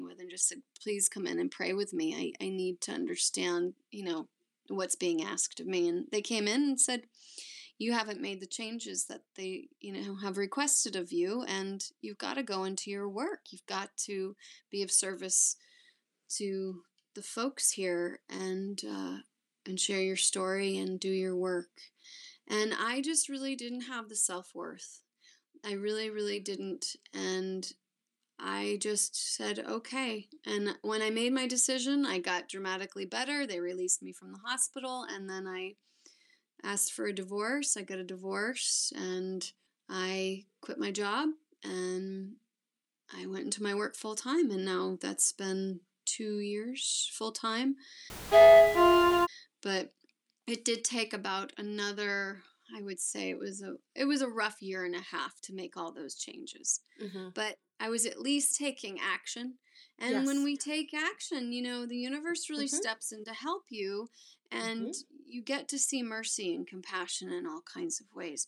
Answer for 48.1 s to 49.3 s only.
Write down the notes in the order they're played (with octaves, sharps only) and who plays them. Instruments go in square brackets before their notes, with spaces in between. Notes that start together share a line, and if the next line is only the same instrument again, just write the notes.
[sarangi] G#4 [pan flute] E5
[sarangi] F4